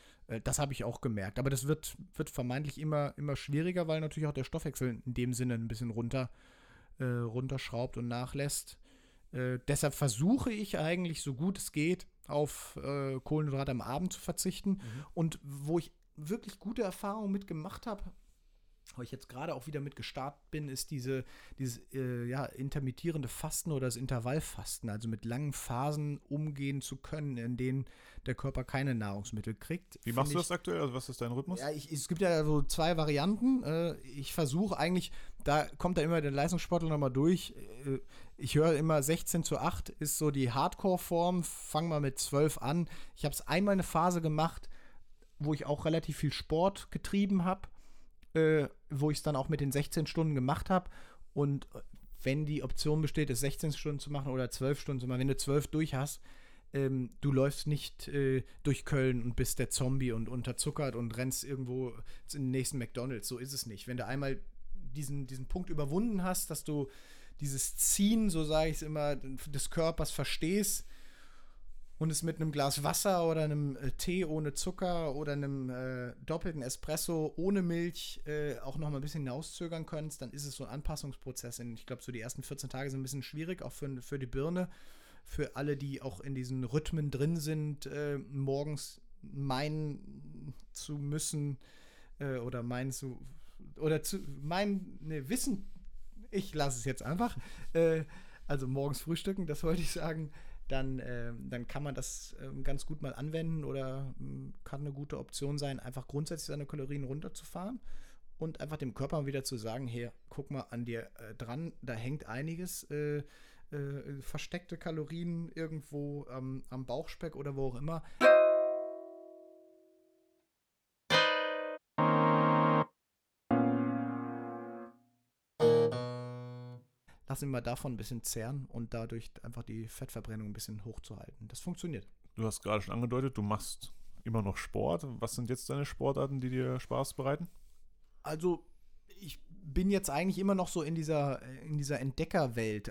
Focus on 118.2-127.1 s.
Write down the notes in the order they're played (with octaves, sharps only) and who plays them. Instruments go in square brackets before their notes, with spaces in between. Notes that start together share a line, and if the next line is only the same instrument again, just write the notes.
[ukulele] E4 F#4 C5 D#5
[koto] D#4 B4 C5 D5
[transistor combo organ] D#3 A#3 C4 C#4
[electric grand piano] A#2 B3 C#4 F5
[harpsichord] D#2 A#2 A#3
B2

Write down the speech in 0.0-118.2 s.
Äh, das habe ich auch gemerkt. Aber das wird, wird vermeintlich immer, immer schwieriger, weil natürlich auch der Stoffwechsel in dem Sinne ein bisschen runter, äh, runterschraubt und nachlässt. Äh, deshalb versuche ich eigentlich, so gut es geht, auf äh, Kohlenhydrate am Abend zu verzichten. Mhm. Und wo ich wirklich gute Erfahrungen mitgemacht habe, wo ich jetzt gerade auch wieder mit gestartet bin, ist diese, dieses äh, ja, intermittierende Fasten oder das Intervallfasten, also mit langen Phasen umgehen zu können, in denen der Körper keine Nahrungsmittel kriegt. Wie machst du das aktuell? Also was ist dein Rhythmus? Ja, ich, es gibt ja so zwei Varianten. Äh, ich versuche eigentlich, da kommt dann immer der Leistungssportler nochmal durch. Äh, ich höre immer 16 zu 8 ist so die Hardcore-Form. Fang mal mit 12 an. Ich habe es einmal eine Phase gemacht, wo ich auch relativ viel Sport getrieben habe äh, wo ich es dann auch mit den 16 Stunden gemacht habe. Und äh, wenn die Option besteht, es 16 Stunden zu machen oder 12 Stunden zu machen, wenn du 12 durch hast, ähm, du läufst nicht äh, durch Köln und bist der Zombie und unterzuckert und rennst irgendwo in den nächsten McDonalds. So ist es nicht. Wenn du einmal diesen, diesen Punkt überwunden hast, dass du dieses Ziehen, so sage ich es immer, des Körpers verstehst, und es mit einem Glas Wasser oder einem äh, Tee ohne Zucker oder einem äh, doppelten Espresso ohne Milch äh, auch noch mal ein bisschen hinauszögern könntest, dann ist es so ein Anpassungsprozess. Und ich glaube, so die ersten 14 Tage sind ein bisschen schwierig, auch für, für die Birne. Für alle, die auch in diesen Rhythmen drin sind, äh, morgens meinen zu müssen äh, oder meinen zu oder zu meinen, ne, wissen, ich lasse es jetzt einfach. Also morgens frühstücken, das wollte ich sagen dann, äh, dann kann man das äh, ganz gut mal anwenden oder äh, kann eine gute Option sein, einfach grundsätzlich seine Kalorien runterzufahren. und einfach dem Körper wieder zu sagen, hey, guck mal an dir äh, dran, da hängt einiges, äh, äh, versteckte Kalorien irgendwo ähm, am Bauchspeck oder wo auch immer,